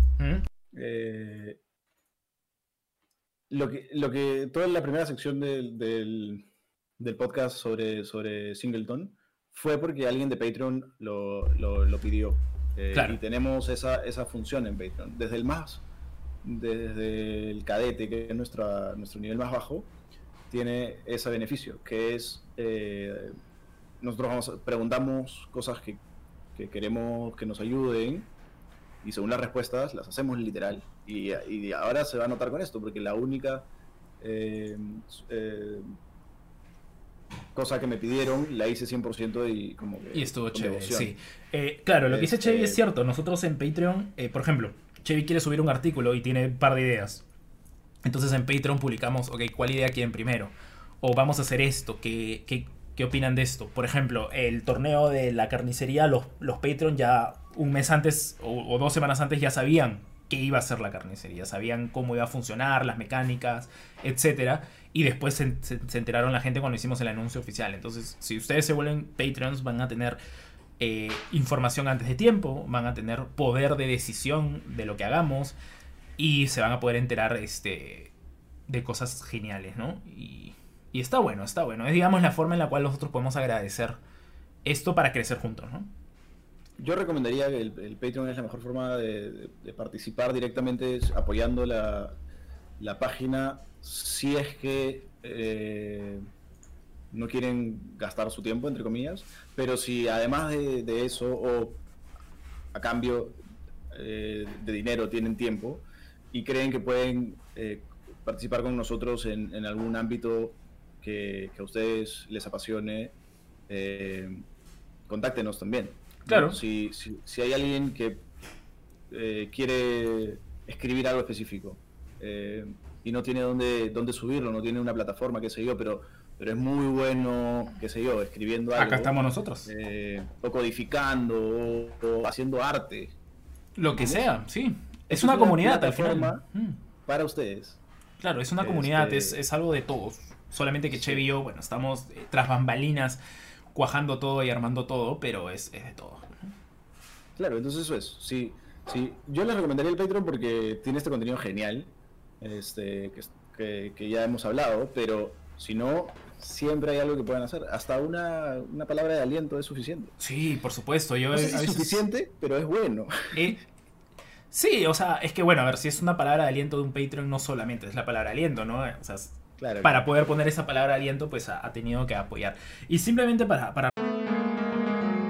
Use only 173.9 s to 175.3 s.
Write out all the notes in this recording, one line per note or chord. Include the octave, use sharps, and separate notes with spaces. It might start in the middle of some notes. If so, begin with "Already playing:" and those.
A3 B3
G#3 A#3
G#3 A#3
G#3 A#3
G#3 A#3
F#3 G#3